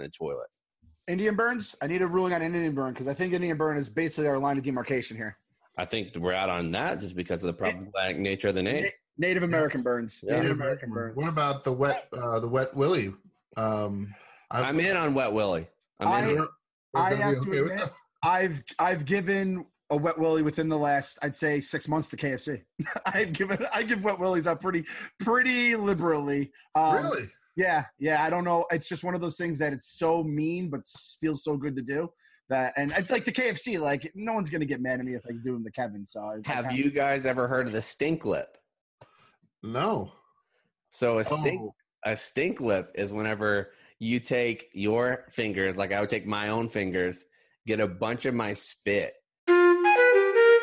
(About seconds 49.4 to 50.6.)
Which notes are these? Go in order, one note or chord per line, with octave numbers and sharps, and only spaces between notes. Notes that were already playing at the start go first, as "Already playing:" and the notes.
F4
G#5
B4
G4
A#4